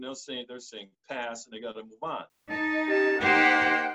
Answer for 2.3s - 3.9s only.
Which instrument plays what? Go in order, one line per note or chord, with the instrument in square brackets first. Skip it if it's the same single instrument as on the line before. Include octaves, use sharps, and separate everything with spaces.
[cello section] D#4 [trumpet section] A5
[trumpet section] C#4 A5 [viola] G4
[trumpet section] A#3 [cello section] D#4 G4 C5 [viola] F#5 G5